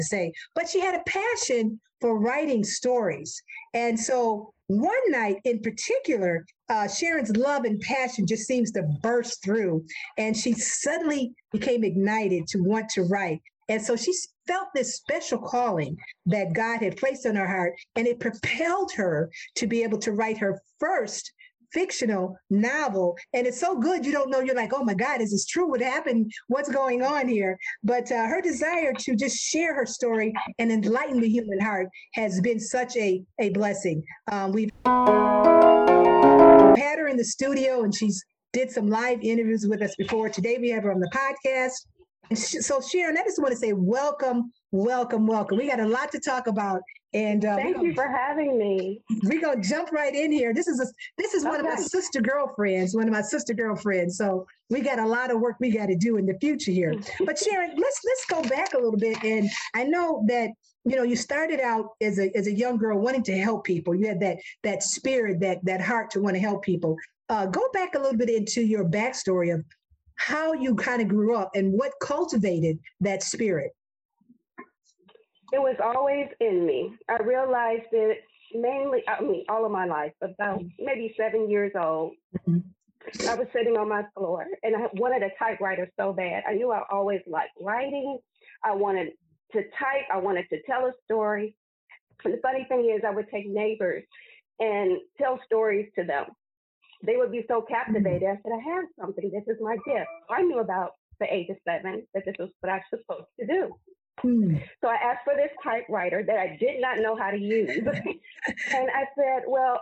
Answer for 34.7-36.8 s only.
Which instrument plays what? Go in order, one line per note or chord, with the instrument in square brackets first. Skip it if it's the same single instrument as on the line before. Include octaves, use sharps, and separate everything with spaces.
[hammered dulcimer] B3
G#3
E4
F5
F3
A#5
C#3
E4
G3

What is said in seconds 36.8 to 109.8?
had her in the studio and she's did some live interviews with us before. Today we have her on the podcast. And so Sharon, I just want to say welcome, welcome, welcome. We got a lot to talk about and uh, thank you for having me. We're gonna jump right in here. This is a this is one of my sister girlfriends, one of my sister girlfriends. So we got a lot of work we got to do in the future here. but Sharon, let's let's go back a little bit. And I know that you know you started out as a as a young girl wanting to help people. You had that that spirit, that that heart to want to help people. Uh, go back a little bit into your backstory of how you kind of grew up and what cultivated that spirit. It was always in me. I realized it mainly, I mean, all of my life, about maybe seven years old. Mm-hmm. I was sitting on my floor and I wanted a typewriter so bad. I knew I always liked writing. I wanted to type. I wanted to tell a story. And the funny thing is, I would take neighbors and tell stories to them. They would be so captivated. I said, I have something. This is my gift. I knew about the age of seven that this was what I was supposed to do. Hmm. So I asked for this typewriter that I did not know how to use. and I said, well,